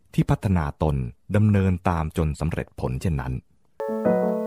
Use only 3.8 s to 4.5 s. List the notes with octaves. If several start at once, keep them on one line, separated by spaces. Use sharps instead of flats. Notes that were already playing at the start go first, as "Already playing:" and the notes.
Already playing: A4 C#5
A3
F#3 B4 D#5
A3